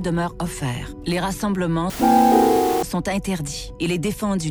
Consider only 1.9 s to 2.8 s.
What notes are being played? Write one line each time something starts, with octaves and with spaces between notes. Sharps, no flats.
A#3 C4 E4 B4 G5 G#5
E4 F#4 G4 A4 A#4 F#5